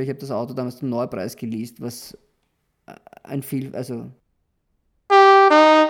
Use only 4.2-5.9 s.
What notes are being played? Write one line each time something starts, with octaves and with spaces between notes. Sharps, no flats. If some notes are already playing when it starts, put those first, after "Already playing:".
G4
D#4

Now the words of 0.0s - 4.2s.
ich habe das Auto damals zum Neupreis geleast, was äh, ein viel, also